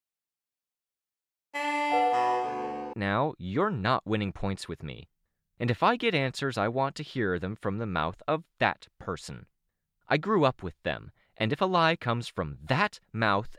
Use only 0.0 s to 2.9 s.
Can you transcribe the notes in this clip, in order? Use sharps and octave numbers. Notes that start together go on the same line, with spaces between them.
D4
B4 F#5 A5
B2
D2